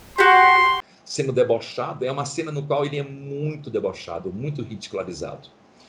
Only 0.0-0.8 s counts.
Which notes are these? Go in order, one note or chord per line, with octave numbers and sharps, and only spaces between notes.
F#4 G4 C6